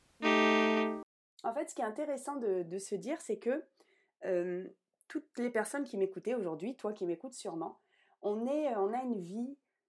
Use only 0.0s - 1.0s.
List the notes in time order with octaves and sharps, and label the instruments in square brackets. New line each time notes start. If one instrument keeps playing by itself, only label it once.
[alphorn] A3 [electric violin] D#4 G4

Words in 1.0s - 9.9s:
En fait, ce qui est intéressant de, se dire, c'est que toutes les personnes qui m'écoutaient aujourd'hui, toi qui m'écoutes sûrement, on, est, on a une vie